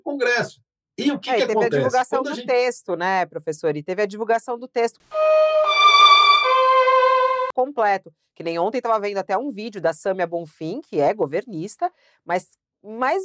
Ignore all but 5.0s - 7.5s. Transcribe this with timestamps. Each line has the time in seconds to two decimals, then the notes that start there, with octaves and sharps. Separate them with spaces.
5.15 D#5
5.67 D6
6.46 C5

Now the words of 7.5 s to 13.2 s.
completo. Que nem ontem estava vendo até um vídeo da Sâmia Bonfim, que é governista, mas mas